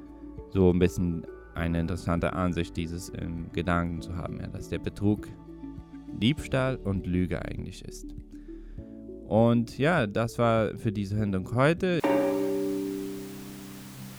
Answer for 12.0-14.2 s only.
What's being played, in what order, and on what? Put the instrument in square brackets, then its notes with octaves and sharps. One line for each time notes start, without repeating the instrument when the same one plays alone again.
[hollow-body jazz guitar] C2 D4 G4 C#5 A#5